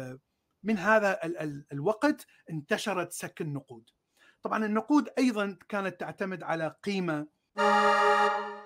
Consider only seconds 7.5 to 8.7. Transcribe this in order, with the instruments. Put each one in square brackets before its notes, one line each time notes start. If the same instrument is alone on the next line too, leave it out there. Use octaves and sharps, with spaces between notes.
[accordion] G#3 G#4 D5 A#5 F6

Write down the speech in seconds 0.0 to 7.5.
من هذا الوقت انتشرت سك النقود. طبعا النقود أيضا كانت تعتمد على قيمة